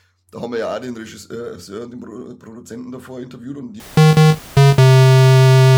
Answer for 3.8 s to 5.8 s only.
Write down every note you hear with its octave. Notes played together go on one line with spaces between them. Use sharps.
D#3
D#3
C#3
C3